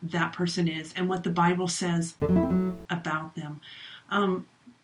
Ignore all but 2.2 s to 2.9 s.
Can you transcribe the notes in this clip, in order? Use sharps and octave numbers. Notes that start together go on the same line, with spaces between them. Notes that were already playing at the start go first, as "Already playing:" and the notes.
D3
F#3
E4
C4
F#3